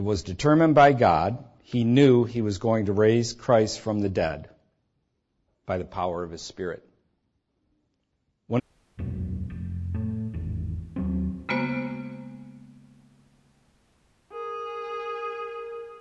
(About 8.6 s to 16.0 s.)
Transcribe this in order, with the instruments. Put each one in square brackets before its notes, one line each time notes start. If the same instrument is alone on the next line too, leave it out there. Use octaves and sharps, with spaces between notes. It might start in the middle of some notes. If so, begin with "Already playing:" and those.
[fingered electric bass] E1 B1 F#2 A#2
F1
A2
G#1 E2
D#2 F#3 C4
[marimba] C#3 G#3 A#3 B3 F#4 C5
[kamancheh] G#4 [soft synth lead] A#4